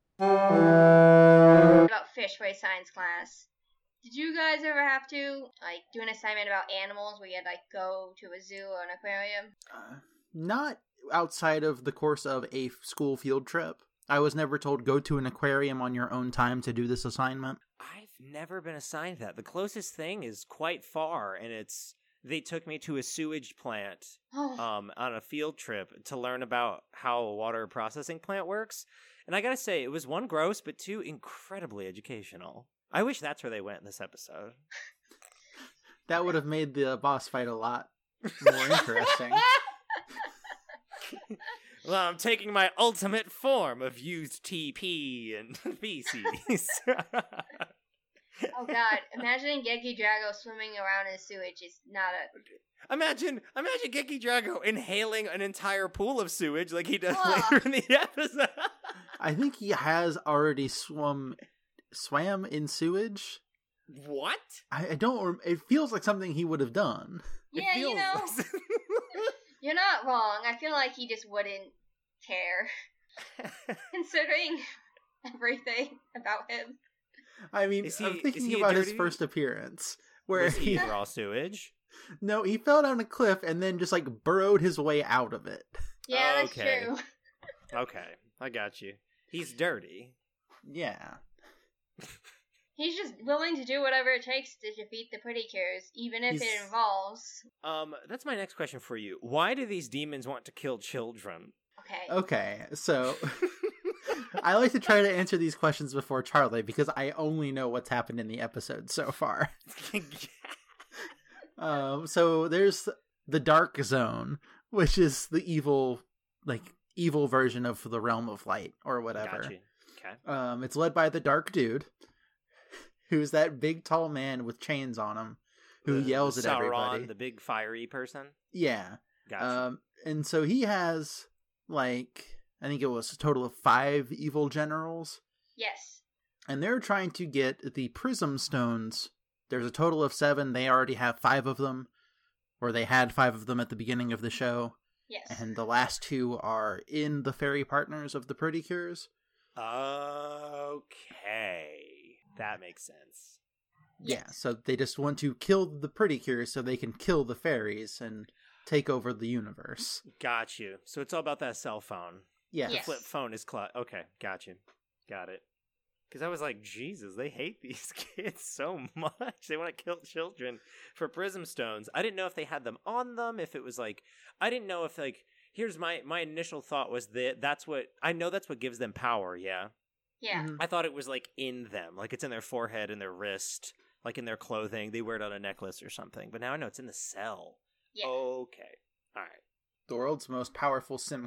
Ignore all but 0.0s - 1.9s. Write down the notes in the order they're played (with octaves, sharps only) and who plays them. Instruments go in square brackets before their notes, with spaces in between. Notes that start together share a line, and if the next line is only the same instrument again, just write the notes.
[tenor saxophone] G3
E3
F3
E3